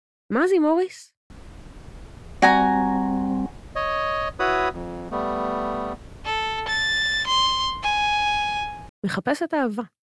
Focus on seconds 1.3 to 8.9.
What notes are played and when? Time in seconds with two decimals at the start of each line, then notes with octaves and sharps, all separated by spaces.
2.42 G3 C4 F#4 G#5 A#5
3.76 C#5 D#5
4.39 E4 F#4 B4 C#5 B5 D#6
4.73 F2
5.11 G3 A3 B3
6.25 A4
6.68 A6
7.27 C6
7.83 G#5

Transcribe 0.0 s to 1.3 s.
מזי מוריס